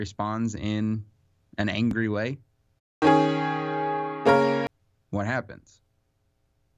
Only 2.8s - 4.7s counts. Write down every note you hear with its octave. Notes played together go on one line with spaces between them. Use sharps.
D#3 C#4 G#4
C#3 A#3 C#4 A#4